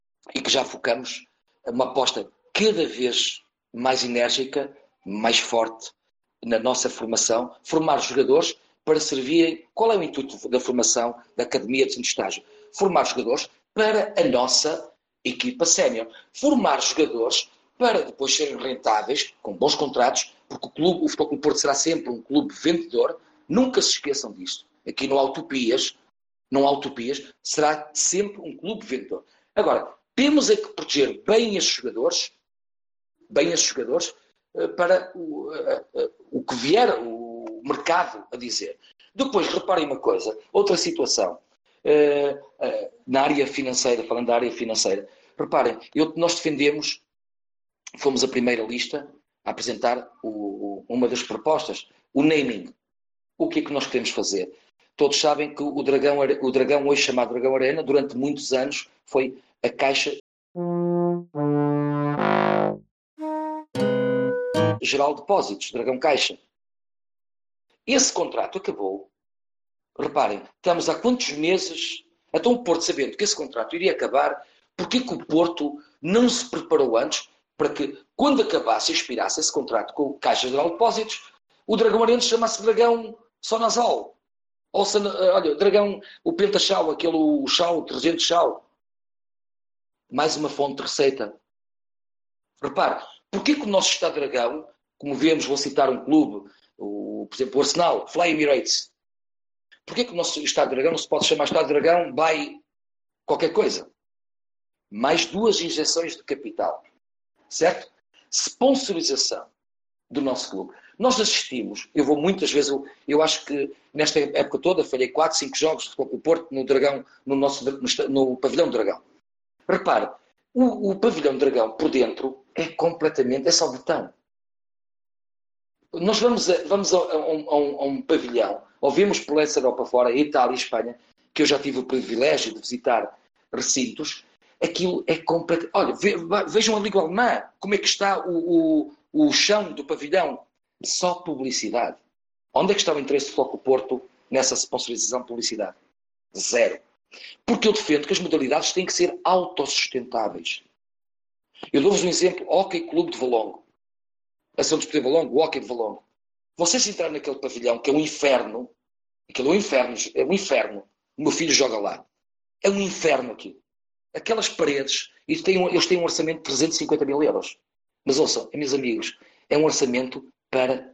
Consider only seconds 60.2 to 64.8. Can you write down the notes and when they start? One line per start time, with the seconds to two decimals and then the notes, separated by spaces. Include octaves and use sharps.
60.57 F3
61.35 D3
62.16 G#1
63.18 D#4
63.75 C3 G#3 B4
64.54 A2 E3 D#4